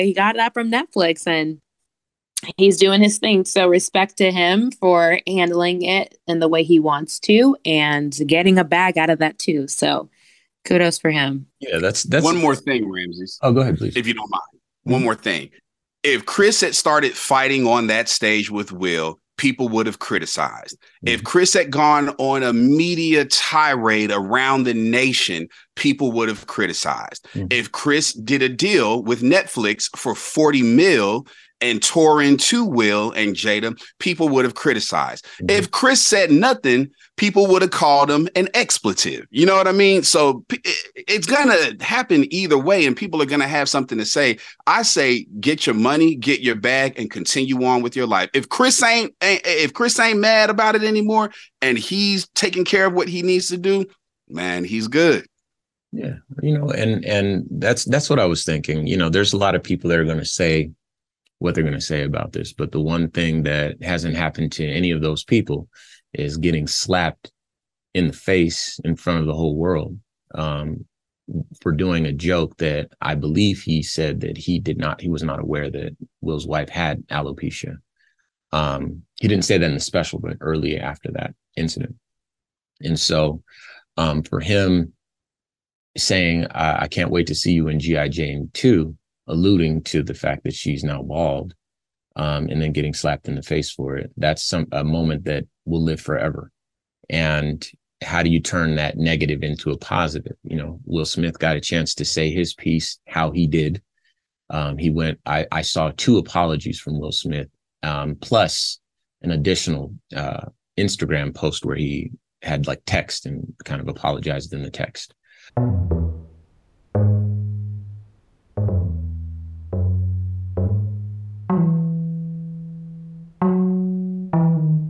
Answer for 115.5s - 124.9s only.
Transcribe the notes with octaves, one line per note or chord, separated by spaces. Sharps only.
B2
F#2
E2
E2
G#2
G#2
F#2
E2
F#2
F#2
G#2
F#3
E3
F#3
E3
D#3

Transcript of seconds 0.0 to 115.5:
He got that from Netflix and he's doing his thing. So respect to him for handling it in the way he wants to and getting a bag out of that too. So kudos for him. Yeah, that's that's one more thing, Ramses. Oh, go ahead, please. If you don't mind. One more thing. If Chris had started fighting on that stage with Will, people would have criticized. Mm-hmm. If Chris had gone on a media tirade around the nation, people would have criticized. Mm-hmm. If Chris did a deal with Netflix for 40 mil and tore into Will and Jada, people would have criticized. Mm-hmm. If Chris said nothing, people would have called him an expletive. You know what I mean? So it's going to happen either way, and people are going to have something to say. I say, get your money, get your bag, and continue on with your life. If Chris ain't, if Chris ain't mad about it anymore, and he's taking care of what he needs to do, man, he's good. Yeah, you know, and and that's that's what I was thinking. You know, there's a lot of people that are going to say what they're going to say about this. But the one thing that hasn't happened to any of those people is getting slapped in the face in front of the whole world um, for doing a joke that I believe he said that he did not, he was not aware that Will's wife had alopecia. Um, he didn't say that in the special, but early after that incident. And so um, for him saying, I-, I can't wait to see you in G.I. Jane 2, alluding to the fact that she's now bald um, and then getting slapped in the face for it. That's some a moment that will live forever. And how do you turn that negative into a positive? You know, Will Smith got a chance to say his piece, how he did. Um, he went, I, I saw two apologies from Will Smith, um, plus an additional uh, Instagram post where he had like text and kind of apologized in the text.